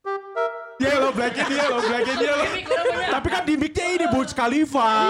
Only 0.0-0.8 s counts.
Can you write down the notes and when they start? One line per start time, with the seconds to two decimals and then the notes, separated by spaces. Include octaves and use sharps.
0.06 G4
0.36 A#4 E5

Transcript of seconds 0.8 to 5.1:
yellow, black and yellow, black and yellow. Tapi kan di mic-nya ini Burj Khalifa.